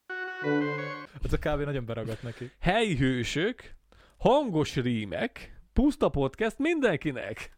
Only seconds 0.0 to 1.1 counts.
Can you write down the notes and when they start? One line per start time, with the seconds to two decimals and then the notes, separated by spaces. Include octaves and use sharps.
0.09 F#4
0.28 F#4
0.44 D3 B4
0.61 C5
0.78 C#5